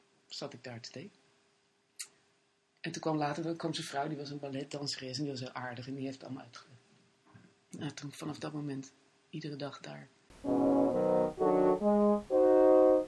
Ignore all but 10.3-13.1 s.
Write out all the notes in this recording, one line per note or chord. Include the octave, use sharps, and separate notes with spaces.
G#2 B2 E3 C#4
B2 D#3 F#3 B3 C5
D#3 F#3 D4 F#4 A4
G#3
D#4 F#4 C5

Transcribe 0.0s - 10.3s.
zat ik daar te tekenen. En toen kwam later, kwam zijn vrouw, die was een balletdanseres en die was heel aardig en die heeft het allemaal uitgelegd. Nou, toen vanaf dat moment iedere dag daar